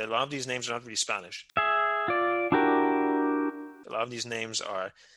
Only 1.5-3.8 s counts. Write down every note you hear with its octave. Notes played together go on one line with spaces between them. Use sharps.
G#4 E5
F4 D5
D4 E4 F#4 G4 A#4